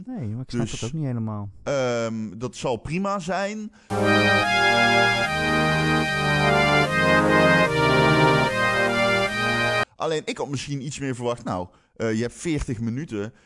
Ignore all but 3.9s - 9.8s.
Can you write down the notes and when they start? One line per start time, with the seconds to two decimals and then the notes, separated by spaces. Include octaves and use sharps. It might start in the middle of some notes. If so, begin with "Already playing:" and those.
Already playing: G#2 G3
4.01 D#5 G5
4.40 A#2 G3 F5 G#5
5.21 D#2 D#3 G#3 D#5 G5
6.01 D2 D3 G3
6.42 D5 F5
6.82 F2 D#3 G#3 C5 D#5
7.22 C5 D#5
7.62 D2 C3 D#3 A#4 D5
8.43 A#2 G3 C5 D#5
8.84 D5 F5
9.24 A#2 G#3 D#5 G5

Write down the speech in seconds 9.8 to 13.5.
Alleen ik had misschien iets meer verwacht. Nou, eh, je hebt 40 minuten.